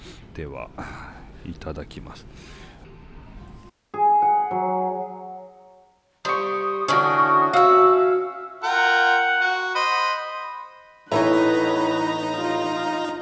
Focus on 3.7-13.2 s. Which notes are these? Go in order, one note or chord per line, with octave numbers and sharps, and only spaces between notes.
G#4
F#5
F#3
G3 C5 C#6 D#6
D3 E3 C#4 D4 F#4
F#4 E5 F5 E6
F4 A#4 F#5 G5
F#4
C5 D#5 B5
A2 E3 B3 D#4 B4 C#5 E5 A#5
F4